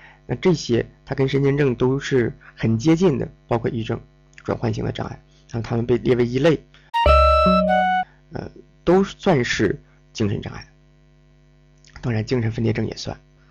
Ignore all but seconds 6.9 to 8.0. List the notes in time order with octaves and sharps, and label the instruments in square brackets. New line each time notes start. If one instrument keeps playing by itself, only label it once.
[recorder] A#5
[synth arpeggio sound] C#2 [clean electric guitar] D5 D#5 [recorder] E6
[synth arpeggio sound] F#3
[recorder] F#5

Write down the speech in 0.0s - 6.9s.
那这些它跟神经症都是很接近的，包括抑郁症、转换型的障碍，那它们被列为一类，